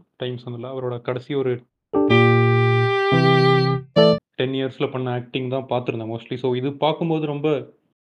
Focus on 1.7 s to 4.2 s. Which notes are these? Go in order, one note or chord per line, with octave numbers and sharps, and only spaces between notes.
D4 G4 A4
A#2 G4
C3 E3
E3 A3 A4 D5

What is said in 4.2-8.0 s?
டென் இயர்ஸ்ல பண்ண ஆக்டிங் தான் பார்த்துருந்தேன் மோஸ்ட்லி ஸோ இது பார்க்கும்போது ரொம்ப